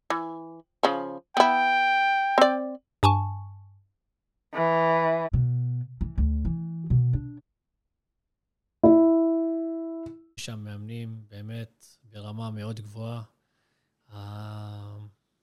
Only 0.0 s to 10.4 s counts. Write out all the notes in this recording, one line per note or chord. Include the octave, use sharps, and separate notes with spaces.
E3
C#3 F3
B3 E4 G5
C4 D5
G2 G#5 A5 C#6
E3
B2
E3
D2
E3
B2
D4
E4